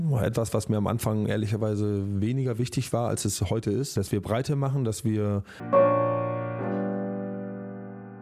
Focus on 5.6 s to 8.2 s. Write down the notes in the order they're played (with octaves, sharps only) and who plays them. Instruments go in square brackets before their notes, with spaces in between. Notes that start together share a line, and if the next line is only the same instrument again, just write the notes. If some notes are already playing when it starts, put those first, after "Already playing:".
Already playing: [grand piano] A#2 F3 A#3 D4 F#4
[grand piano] A#2 F3 A#3 D4 F#4 [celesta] C#5 C#6
[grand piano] G3 B3 D4 F4